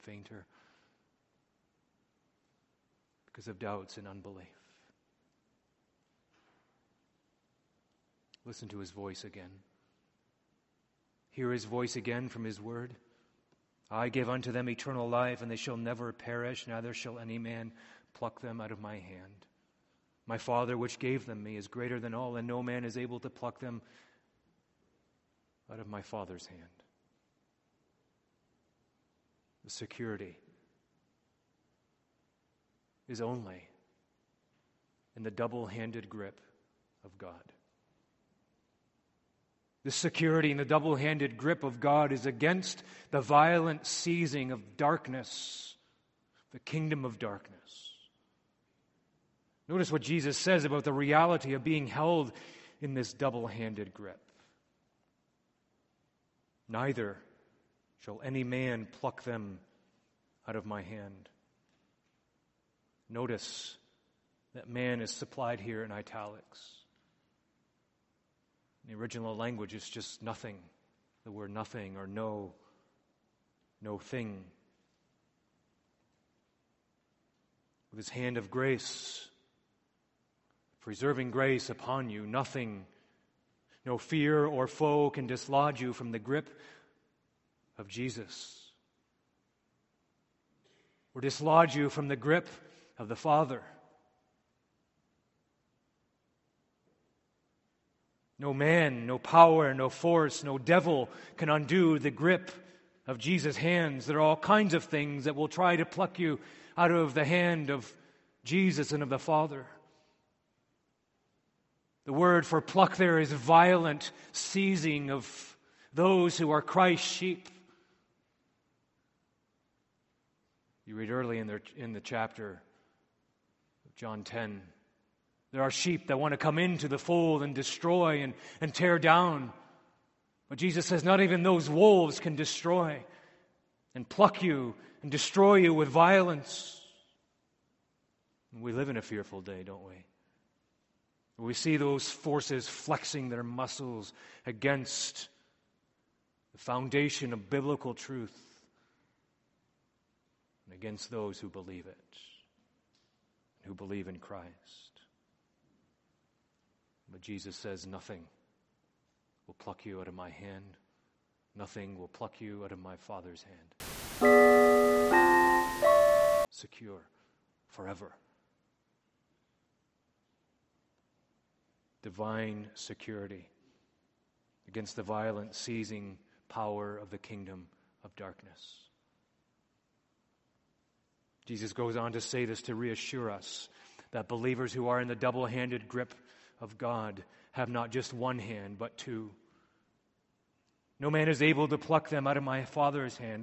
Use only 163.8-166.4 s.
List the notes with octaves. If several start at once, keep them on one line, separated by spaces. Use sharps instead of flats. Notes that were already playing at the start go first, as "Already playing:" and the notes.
B3 G#4 D5 B6
C4 F4 A5 A#6
D5 E5 C#6